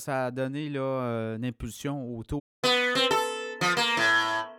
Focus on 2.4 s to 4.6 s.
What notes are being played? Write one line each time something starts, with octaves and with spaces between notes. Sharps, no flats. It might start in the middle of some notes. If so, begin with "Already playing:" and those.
B3
C4
A4
F3
A#3
A2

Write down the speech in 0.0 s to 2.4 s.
ça a donné là, euh, une impulsion au taux